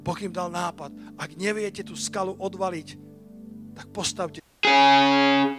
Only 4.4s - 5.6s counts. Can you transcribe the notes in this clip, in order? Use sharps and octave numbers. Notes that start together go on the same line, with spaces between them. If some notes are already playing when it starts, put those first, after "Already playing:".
C#4 G#4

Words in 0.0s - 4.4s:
Boh im dal nápad, ak neviete tú skalu odvaliť, tak postavte